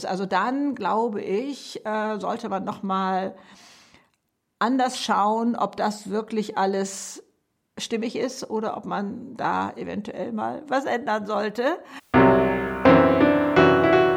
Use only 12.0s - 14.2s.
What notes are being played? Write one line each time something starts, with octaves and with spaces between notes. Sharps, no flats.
C2 C3 F#3
F#2 E3 C4
D4
F#2 E3 F#4
E4
F#4